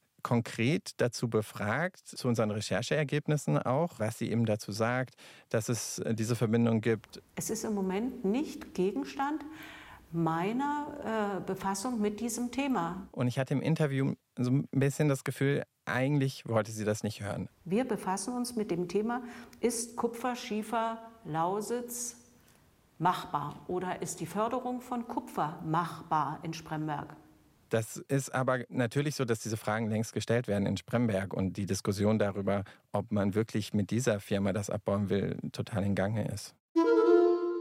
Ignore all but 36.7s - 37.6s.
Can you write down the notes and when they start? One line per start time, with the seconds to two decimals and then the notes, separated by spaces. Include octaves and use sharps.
36.76 E4
36.85 A#4
36.95 A4
37.05 F4